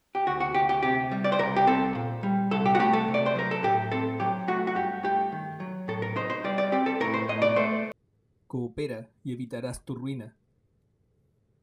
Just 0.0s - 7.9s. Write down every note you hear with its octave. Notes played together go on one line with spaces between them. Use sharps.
G4
D2 F#4
F#4
D2 G4
G4
C3 G4
G3
D5
C5
C2 A#4
G4
C4 A4
A#2
G3
C2 A4
G4
F#4
A3 G4
A4
C3
D5
C5
F#3 A#4
A4
A2 G4
C4 A4
F#3 G4
A3 F#4
F#4
G2 G4
A3 G4
D#3
F#3
A2 A4
A#4
D#4 C5
C5
G3 D5
D5
C4 G4
A4
A2 A#4
C5
A2 D#5
D5
A3 C5